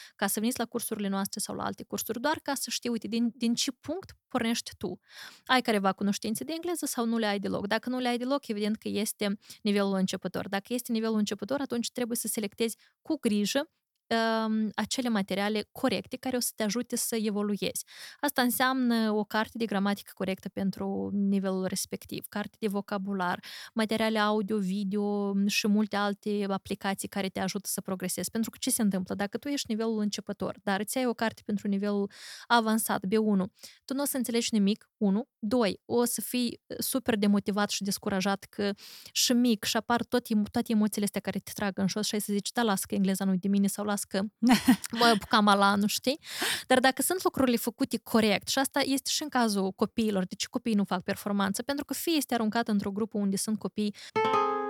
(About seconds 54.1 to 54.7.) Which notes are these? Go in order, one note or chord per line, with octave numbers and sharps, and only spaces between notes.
A4
C4
G#4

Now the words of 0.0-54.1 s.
ca să veniți la cursurile noastre sau la alte cursuri, doar ca să știi, uite, din, din ce punct pornești tu. Ai careva cunoștințe de engleză sau nu le ai deloc? Dacă nu le ai deloc, evident că este nivelul începător. Dacă este nivelul începător, atunci trebuie să selectezi cu grijă uh, acele materiale corecte care o să te ajute să evoluezi. Asta înseamnă o carte de gramatică corectă pentru nivelul respectiv, carte de vocabular, materiale audio, video și multe alte aplicații care te ajută să progresezi. Pentru că ce se întâmplă? Dacă tu ești nivelul începător, dar îți ai o carte pentru nivelul avansat, B1, tu nu o să înțelegi nimic, 1, 2, o să fii super demotivat și descurajat că și șmic și apar toate, toate emoțiile astea care te trag în jos și ai să zici, da, las că engleza nu de mine sau las vorbească cam alanul, știi? Dar dacă sunt lucrurile făcute corect, și asta este și în cazul copiilor, de ce copiii nu fac performanță? Pentru că fie este aruncat într-o grupă unde sunt copii